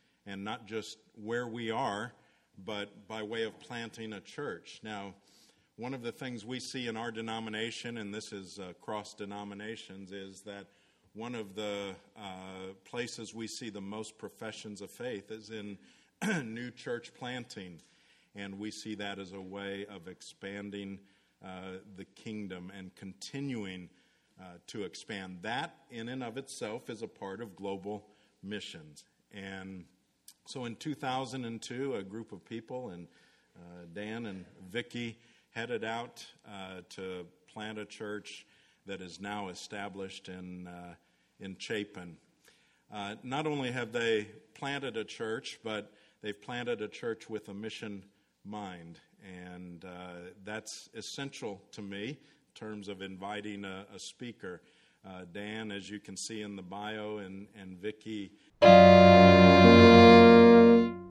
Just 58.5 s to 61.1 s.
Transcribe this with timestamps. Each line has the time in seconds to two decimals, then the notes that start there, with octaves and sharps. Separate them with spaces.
58.62 F#2 F4 D5 D#5 F5
59.65 A#3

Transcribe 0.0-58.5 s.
and not just where we are, but by way of planting a church. Now, one of the things we see in our denomination, and this is uh, cross denominations, is that one of the uh, places we see the most professions of faith is in new church planting. And we see that as a way of expanding uh, the kingdom and continuing uh, to expand. That, in and of itself, is a part of global missions. And so in 2002, a group of people, and uh, Dan and Vicki, headed out uh, to plant a church that is now established in, uh, in Chapin. Uh, not only have they planted a church, but they've planted a church with a mission mind. And uh, that's essential to me in terms of inviting a, a speaker. Uh, Dan, as you can see in the bio, and, and Vicki